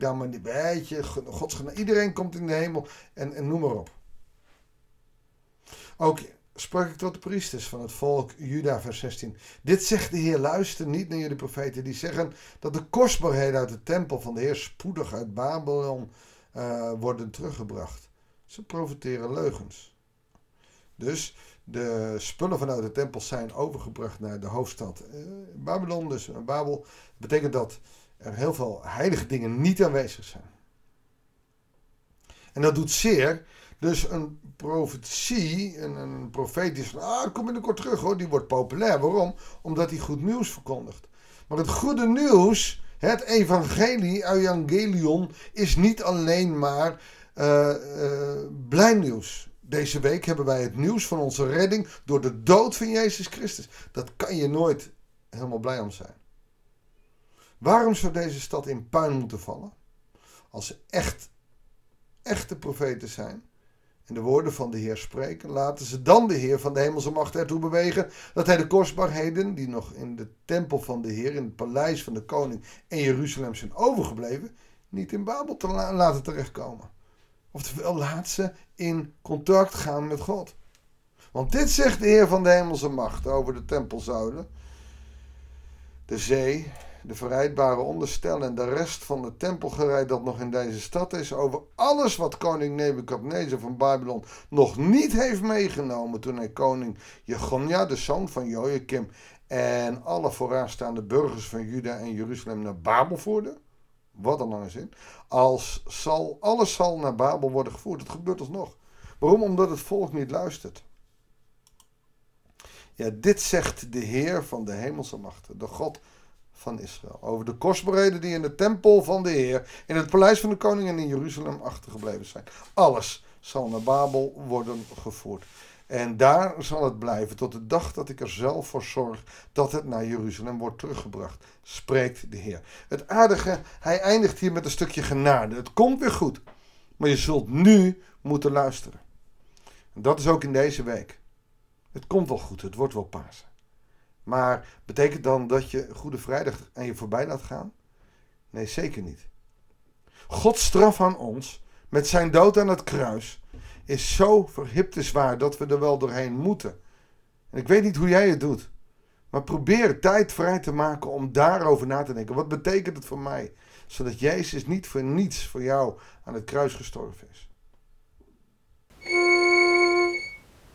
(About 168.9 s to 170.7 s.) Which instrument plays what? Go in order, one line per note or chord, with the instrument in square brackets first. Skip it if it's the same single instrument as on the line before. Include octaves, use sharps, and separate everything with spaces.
[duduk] F4 [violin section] C#7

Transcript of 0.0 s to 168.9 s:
daar maar een beetje, gods iedereen komt in de hemel en, en noem maar op. Ook sprak ik tot de priesters van het volk Juda, vers 16. Dit zegt de Heer, luister niet naar jullie profeten die zeggen dat de kostbaarheden uit de tempel van de Heer spoedig uit Babylon uh, worden teruggebracht. Ze profiteren leugens. Dus de spullen vanuit de tempel zijn overgebracht naar de hoofdstad uh, Babylon. Dus uh, Babel betekent dat er heel veel heilige dingen niet aanwezig zijn. En dat doet zeer. Dus een profetie, een, een profeet die zegt, ah, kom binnenkort terug hoor, die wordt populair. Waarom? Omdat hij goed nieuws verkondigt. Maar het goede nieuws, het evangelie, evangelion, is niet alleen maar uh, blij nieuws. Deze week hebben wij het nieuws van onze redding door de dood van Jezus Christus. Dat kan je nooit helemaal blij om zijn. Waarom zou deze stad in puin moeten vallen? Als ze echt, echte profeten zijn en de woorden van de Heer spreken, laten ze dan de Heer van de hemelse macht ertoe bewegen dat hij de kostbaarheden die nog in de tempel van de Heer, in het paleis van de koning in Jeruzalem zijn overgebleven, niet in Babel te laten terechtkomen. Oftewel, laat ze in contact gaan met God. Want dit zegt de Heer van de hemelse macht over de tempelzouden, de zee, de verrijdbare onderstel en de rest van het tempelgerij dat nog in deze stad is, over alles wat koning Nebukadnezar van Babylon nog niet heeft meegenomen toen hij koning Jegonia, de zoon van Joachim, en alle vooraanstaande burgers van Juda en Jeruzalem naar Babel voerde. Wat een lange zin. Als zal, alles zal naar Babel worden gevoerd. Het gebeurt alsnog. Waarom? Omdat het volk niet luistert. Ja, dit zegt de Heer van de hemelse machten, de God van Israël. Over de kostbaarheden die in de tempel van de Heer, in het paleis van de koning en in Jeruzalem achtergebleven zijn. Alles zal naar Babel worden gevoerd. En daar zal het blijven tot de dag dat ik er zelf voor zorg dat het naar Jeruzalem wordt teruggebracht, spreekt de Heer. Het aardige, hij eindigt hier met een stukje genade. Het komt weer goed, maar je zult nu moeten luisteren. En dat is ook in deze week. Het komt wel goed, het wordt wel Pasen. Maar betekent dan dat je Goede Vrijdag aan je voorbij laat gaan? Nee, zeker niet. Gods straf aan ons, met zijn dood aan het kruis, is zo verhipte zwaar dat we er wel doorheen moeten. En ik weet niet hoe jij het doet. Maar probeer tijd vrij te maken om daarover na te denken. Wat betekent het voor mij? Zodat Jezus niet voor niets voor jou aan het kruis gestorven is.